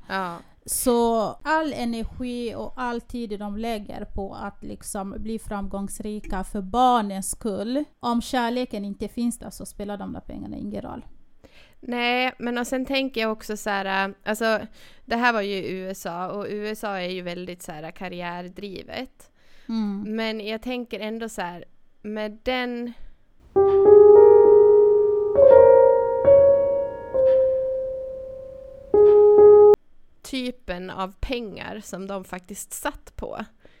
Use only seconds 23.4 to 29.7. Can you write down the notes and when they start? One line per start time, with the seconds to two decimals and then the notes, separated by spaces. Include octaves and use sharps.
23.56 G4
23.85 G#4
24.15 A#4
24.45 G#4
25.35 C#5
25.42 C5
25.51 A#4
25.58 C5
26.25 C#5
27.14 C5
28.94 G#4
29.38 G#4